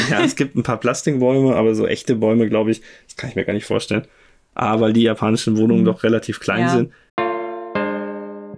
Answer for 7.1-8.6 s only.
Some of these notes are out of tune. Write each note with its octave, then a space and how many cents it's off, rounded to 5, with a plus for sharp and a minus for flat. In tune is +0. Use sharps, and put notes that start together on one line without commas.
A3 +40 F4 +0 C#5 +30
G#3 -30 D4 +30 C5 +0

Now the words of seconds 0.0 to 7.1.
ja, es gibt ein paar Plastikbäume, aber so echte Bäume, glaube ich, das kann ich mir gar nicht vorstellen. A, weil die japanischen Wohnungen Mhm. doch relativ klein Ja. sind